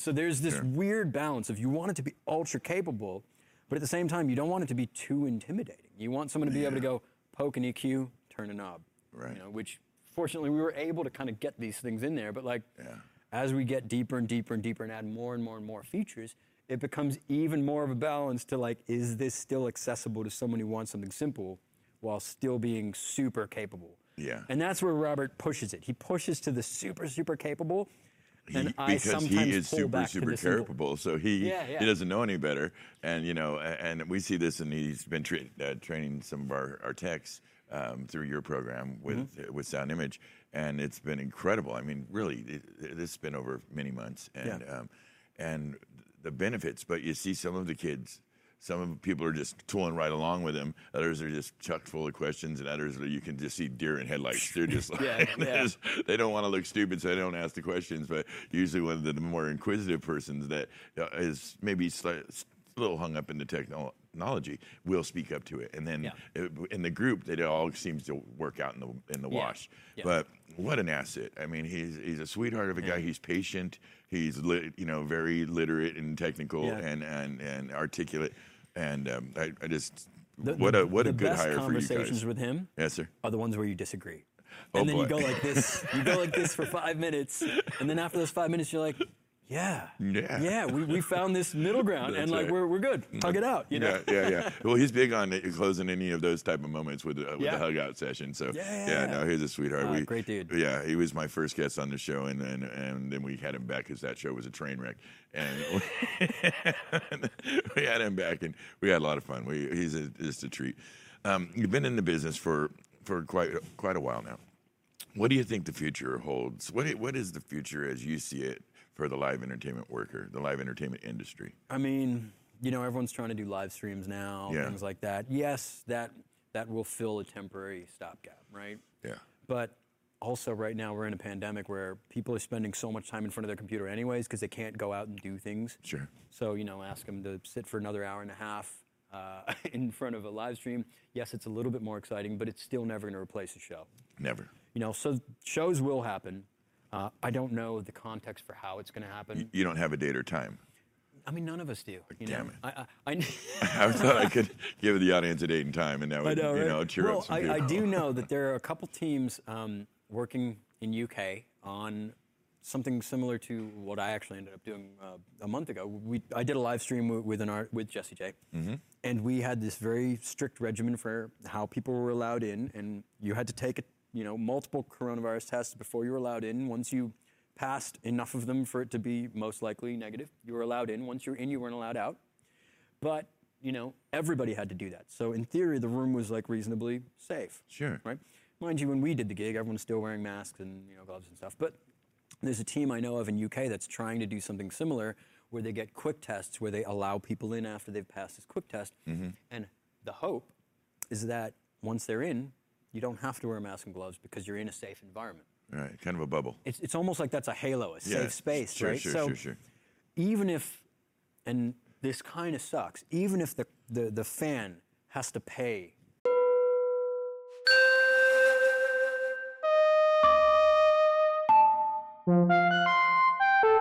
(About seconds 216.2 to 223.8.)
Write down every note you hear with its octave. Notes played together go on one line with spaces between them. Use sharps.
B4
C5 G6 F7
D#5
D6
A5
F3
F5
F#6
C6
G5
A4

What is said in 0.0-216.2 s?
So there's this Sure. weird balance of you want it to be ultra capable, but at the same time, you don't want it to be too intimidating. You want someone to be able to go poke an EQ, turn a knob. Right. You know, which fortunately we were able to kind of get these things in there, but like Yeah. as we get deeper and deeper and deeper and add more and more and more features, it becomes even more of a balance to like, is this still accessible to someone who wants something simple while still being super capable? Yeah. And that's where Robert pushes it. He pushes to the super, super capable. And He- I because he is super super capable, so he Yeah, yeah. he doesn't know any better, and you know, and we see this, and he's been tra- uh, training some of our our techs um, through your program with Mm-hmm. uh, with Sound Image, and it's been incredible. I mean, really, it, has been over many months, and Yeah. um, and the benefits. But you see some of the kids. Some of people are just tooling right along with him. Others are just chucked full of questions, and others are, you can just see deer in headlights. They're just like, Yeah, they're just- they don't want to look stupid, so they don't ask the questions. But usually, one of the more inquisitive persons that uh, maybe sli- a little hung up in the technology will speak up to it, and then Yeah. it, in the group, it all seems to work out in the in the Yeah. wash. Yeah. But what an asset! I mean, he's he's a sweetheart of a guy. He's patient. He's lit, you know very literate and technical Yeah. and, and and articulate. And um, I, I just The- what a what a good hire for you conversations with him yes, sir. are the ones where you disagree. Oh, And then boy. you go like this. You go like this for five minutes, and then after those five minutes, you're like, "Yeah, Yeah. yeah, we, we found this middle ground, and like right. we're, we're good. Hug it out, you know." Yeah, yeah, yeah. Well, he's big on closing any of those type of moments with, uh, with Yeah. the hug out session. So Yeah. yeah, no, he's a sweetheart. Ah, great dude. Yeah, he was my first guest on the show, and and, and then we had him back because that show was a train wreck, and we had him back, and we had a lot of fun. We he's a, just a treat. Um, you've been in the business for for quite quite a while now. What do you think the future holds? What what is the future as you see it for the live entertainment worker, the live entertainment industry? I mean, you know, everyone's trying to do live streams now, Yeah. things like that. Yes, that that will fill a temporary stopgap, right? Yeah. But also, right now we're in a pandemic where people are spending so much time in front of their computer, anyways, because they can't go out and do things. Sure. So you know, ask them to sit for another hour and a half uh, in front of a live stream. Yes, it's a little bit more exciting, but it's still never going to replace a show. Never. You know, so shows will happen. Uh, I don't know the context for how it's going to happen. You don't have a date or time. I mean, none of us do. You Damn know? it. I, I, I, I thought I could give the audience a date and time, and that I would, know, you know, cheer well, up some I, people. I do know that there are a couple teams um, working in UK on something similar to what I actually ended up doing uh, a month ago. We, I did a live stream with, with an art with Jessie J, Mm-hmm. and we had this very strict regimen for how people were allowed in, and you had to take a, you know multiple coronavirus tests before you were allowed in. Once you passed enough of them for it to be most likely negative, you were allowed in. Once you were in, you weren't allowed out. But you know, everybody had to do that. So in theory, the room was like reasonably safe. Sure. Right. Mind you, when we did the gig, everyone was still wearing masks and you know gloves and stuff. But there's a team I know of in UK that's trying to do something similar, where they get quick tests, where they allow people in after they've passed this quick test, Mm-hmm. and the hope is that once they're in, you don't have to wear a mask and gloves because you're in a safe environment. Right, kind of a bubble. It's, it's almost like that's a halo, a Yeah, safe space, sure, right? Sure, so sure, sure. even if, and this kind of sucks, even if the, the, the fan has to pay,